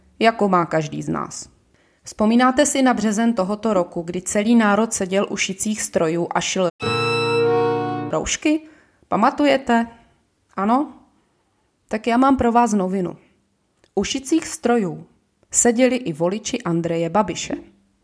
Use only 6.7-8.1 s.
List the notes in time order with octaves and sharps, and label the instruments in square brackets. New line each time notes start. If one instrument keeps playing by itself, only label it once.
[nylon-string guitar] A#2 D3 [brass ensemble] A#4 [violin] E6
[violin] F#4